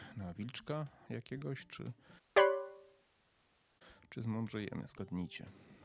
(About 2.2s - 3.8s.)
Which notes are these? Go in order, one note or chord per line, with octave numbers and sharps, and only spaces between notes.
G4 C#5 D5 B5 C6 F#6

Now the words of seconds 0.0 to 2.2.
na Wilczka jakiegoś, czy,